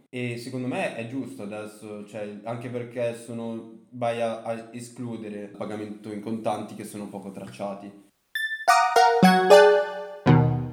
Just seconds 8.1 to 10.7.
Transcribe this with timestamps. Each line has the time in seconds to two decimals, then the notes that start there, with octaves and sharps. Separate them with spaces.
8.35 A6
8.68 F5 F#5 A#5 D6 D#6
8.96 A#4 F5 F#5 A#5
9.23 F#3 F#4 F#5 G#6
9.50 G#4 D5 G5 A5 F#6
10.26 D#2 B2 D#3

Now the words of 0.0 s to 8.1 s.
E secondo me è giusto adesso, cioè, anche perché sono, vai a, a escludere il pagamento in contanti che sono poco tracciati,